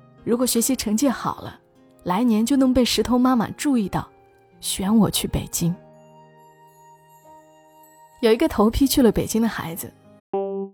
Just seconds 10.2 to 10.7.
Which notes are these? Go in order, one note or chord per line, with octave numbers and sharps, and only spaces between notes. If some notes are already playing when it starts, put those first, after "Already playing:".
G3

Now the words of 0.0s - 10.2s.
如果学习成绩好了，来年就能被石头妈妈注意到，选我去北京。有一个头批去了北京的孩子，